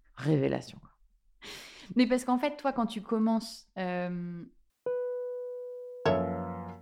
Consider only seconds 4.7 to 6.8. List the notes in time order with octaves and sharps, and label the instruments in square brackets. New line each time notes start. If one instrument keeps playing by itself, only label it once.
[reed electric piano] B4
[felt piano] F#2 F3 A#3 [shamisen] A4 C#5 E5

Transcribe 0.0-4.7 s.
révélation quoi. Mais parce qu'en fait, toi, quand tu commences, euh,